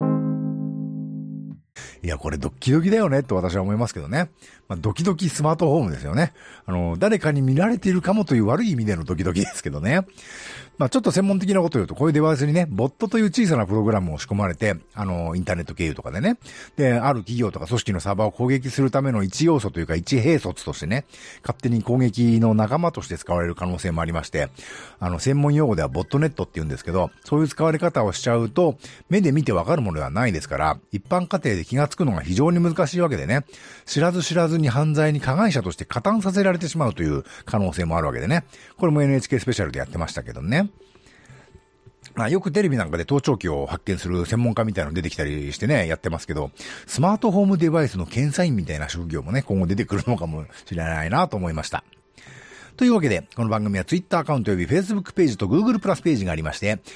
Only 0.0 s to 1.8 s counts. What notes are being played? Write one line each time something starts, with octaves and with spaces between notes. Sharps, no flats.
D#3 G#3 C4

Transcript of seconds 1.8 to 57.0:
いや、これドッキドキだよね、と私は思いますけどね。まあ、ドキドキスマートフォームですよね。あの、誰かに見られているかもという悪い意味でのドキドキですけどね。まあ、ちょっと専門的なことを言うと、こういうデバイスにね、ボットという小さなプログラムを仕込まれて、あの、インターネット経由とかでね、で、ある企業とか組織のサーバーを攻撃するための一要素というか一兵卒としてね、勝手に攻撃の仲間として使われる可能性もありまして、あの、専門用語ではボットネットって言うんですけど、そういう使われ方をしちゃうと、目で見てわかるものではないですから、一般家庭で気がつくのが非常に難しいわけでね、知らず知らずに犯罪に加害者として加担させられてしまうという可能性もあるわけでね、これも NHK スペシャルでやってましたけどね。まあよくテレビなんかで盗聴器を発見する専門家みたいなの出てきたりしてね、やってますけど、スマートホームデバイスの検査員みたいな職業もね、今後出てくるのかもしれないなと思いました。というわけで、この番組は Twitter アカウント及び Facebook ページと Google プラスページがありまして、